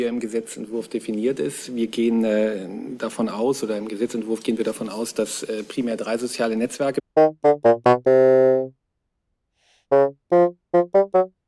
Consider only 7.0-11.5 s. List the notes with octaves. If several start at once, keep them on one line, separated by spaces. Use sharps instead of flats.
D#3
D3
A#2
B2
C3
C#3
F3
F3
G3
F#3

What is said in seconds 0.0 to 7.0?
er im Gesetzentwurf definiert ist. Wir gehen äh, davon aus, oder im Gesetzentwurf gehen wir davon aus, dass äh, primär drei soziale Netzwerke